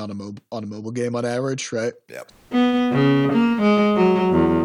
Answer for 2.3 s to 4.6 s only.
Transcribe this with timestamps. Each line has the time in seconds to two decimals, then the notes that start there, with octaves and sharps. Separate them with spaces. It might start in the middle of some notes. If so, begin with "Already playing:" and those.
2.52 B3
2.92 C#3
3.33 A#3
3.62 G#3
3.96 F#3
4.32 E2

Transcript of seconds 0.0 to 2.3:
on a mobile on a mobile game on average, right? Yep.